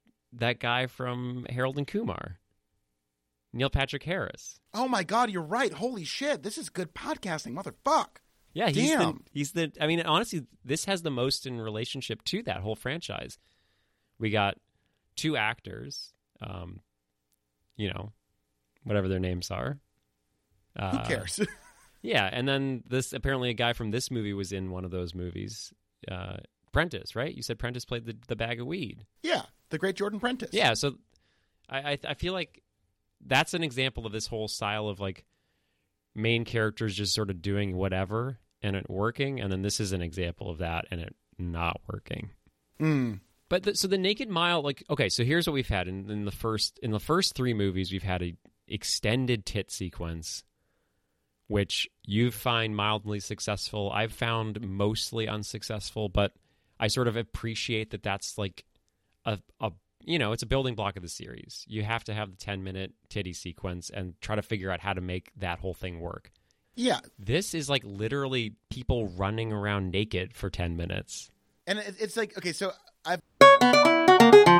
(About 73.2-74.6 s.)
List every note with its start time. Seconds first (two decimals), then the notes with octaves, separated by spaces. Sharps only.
73.41 C#5
73.61 B3
73.73 D5
73.85 E4
74.08 F#4
74.20 A#3
74.33 G#4
74.46 F3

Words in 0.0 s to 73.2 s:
that guy from Harold and Kumar, Neil Patrick Harris. Oh my god, you're right. Holy shit, this is good podcasting, motherfuck. Yeah, he's Damn. the he's the. I mean, honestly, this has the most in relationship to that whole franchise. We got two actors, um, you know, whatever their names are. Uh, Who cares? Yeah, and then this apparently a guy from this movie was in one of those movies. Uh, Prentice, right? You said Prentice played the the bag of weed. yeah, the great Jordan Prentice. Yeah, so I, I I feel like that's an example of this whole style of like main characters just sort of doing whatever and it working, and then this is an example of that and it not working. But the, so the Naked Mile, like, okay, so here's what we've had in, in the first in the first three movies, we've had a extended tit sequence, which you find mildly successful. I've found mostly unsuccessful, but I sort of appreciate that that's like a, a you know it's a building block of the series. You have to have the ten minute titty sequence and try to figure out how to make that whole thing work. yeah, This is like literally people running around naked for ten minutes. and it's like okay, so I've